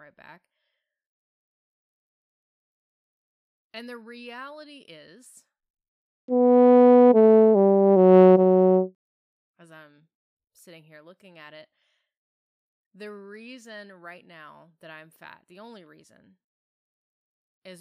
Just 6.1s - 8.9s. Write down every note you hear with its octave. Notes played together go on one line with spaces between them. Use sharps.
B3
A3
G3
F#3
F#3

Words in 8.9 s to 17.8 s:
as I'm sitting here looking at it, the reason right now that I'm fat, the only reason is